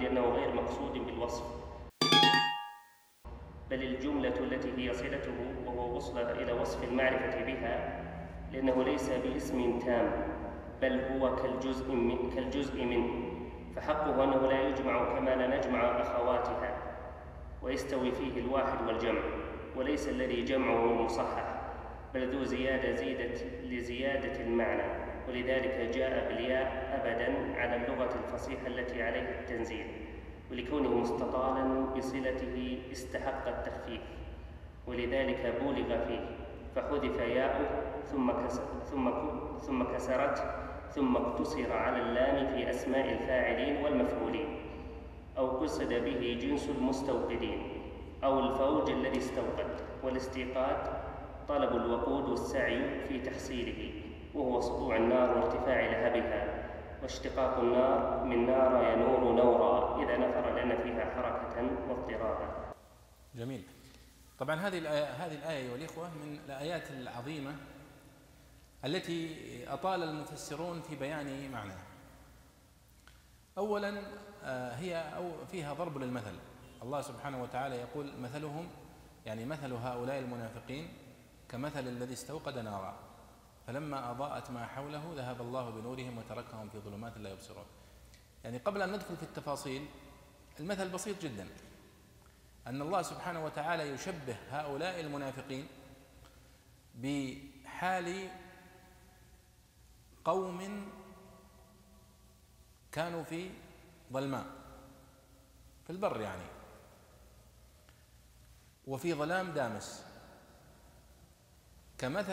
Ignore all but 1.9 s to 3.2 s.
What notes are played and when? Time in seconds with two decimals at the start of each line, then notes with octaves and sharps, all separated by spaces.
2.01 D6
2.12 G#5
2.23 A#5
2.33 A#5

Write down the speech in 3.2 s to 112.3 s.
بل الجملة التي هي صلته وهو وصلها إلى وصف المعرفة بها لأنه ليس باسم تام. بل هو كالجزء من كالجزء منه. فحقه أنه لا يجمع كما لا نجمع أخواتها ويستوي فيه الواحد والجمع وليس الذي جمعه مصحح بل ذو زيادة زيدت لزيادة المعنى. ولذلك جاء بالياء أبدا على اللغة الفصيحة التي عليها التنزيل ولكونه مستطالا بصلته استحق التخفيف. ولذلك بولغ فيه فحذف ياؤه ثم كسر ثم ثم كسرت ثم اقتصر على اللام في أسماء الفاعلين والمفعولين أو قصد به جنس المستوقدين أو الفوج الذي استوقد والاستيقاظ طلب الوقود والسعي في تحصيله وهو سطوع النار وارتفاع لهبها واشتقاق النار من نار ينور نورا إذا نفر لنا فيها حركة واضطرابا. جميل. طبعا هذه الآية هذه الآية أيها الإخوة من الآيات العظيمة التي أطال المفسرون في بيان معناها أولا آه، هي أو فيها ضرب للمثل. الله سبحانه وتعالى يقول مثلهم يعني مثل هؤلاء المنافقين كمثل الذي استوقد نارا. فلما أضاءت ما حوله ذهب الله بنورهم وتركهم في ظلمات لا يبصرون. يعني قبل أن ندخل في التفاصيل المثل بسيط جدا. أن الله سبحانه وتعالى يشبه هؤلاء المنافقين بحال قوم كانوا في ظلماء في البر يعني. وفي ظلام دامس. كمثل